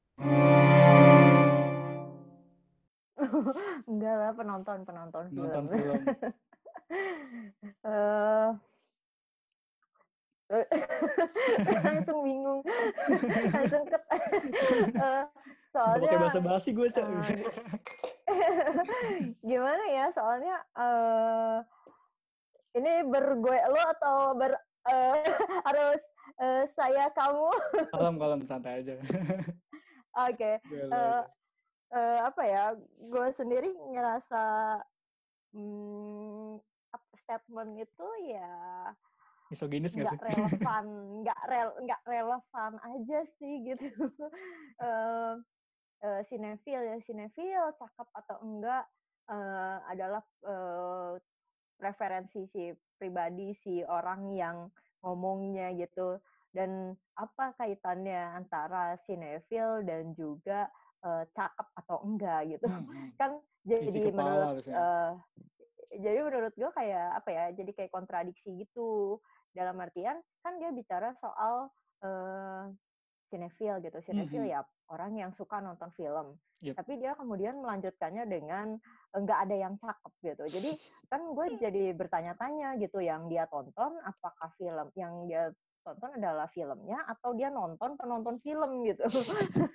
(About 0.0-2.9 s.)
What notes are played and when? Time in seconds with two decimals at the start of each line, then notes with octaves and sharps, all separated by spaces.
0.21 C#3 F3 D4 D5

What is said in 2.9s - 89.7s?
Enggak lah penonton penonton film. nonton film. Eh, langsung bingung, langsung ket. Eh, pakai bahasa soalnya basi gue, Cak. eh, gimana ya? Soalnya eh ini bergue lo atau ber eh, harus eh, saya kamu? Kalem-kalem santai aja. Oke. Eh, boleh. eh, apa ya? Gue sendiri ngerasa hmm, statement itu ya Misoginis nggak sih? relevan, nggak rel, nggak relevan aja sih gitu. Eh, eh, sinefil ya sinefil, cakep atau enggak eh, adalah eh, preferensi si pribadi si orang yang ngomongnya gitu. Dan apa kaitannya antara sinefil dan juga eh, cakep atau enggak gitu? Hmm, hmm. Kan jadi kepala menurut eh, jadi menurut gue kayak apa ya jadi kayak kontradiksi gitu dalam artian kan dia bicara soal eh sinefil gitu sinefil Mhm. ya orang yang suka nonton film Yep. tapi dia kemudian melanjutkannya dengan enggak ada yang cakep gitu jadi kan gue jadi bertanya-tanya gitu yang dia tonton apakah film yang dia tonton adalah filmnya atau dia nonton penonton film gitu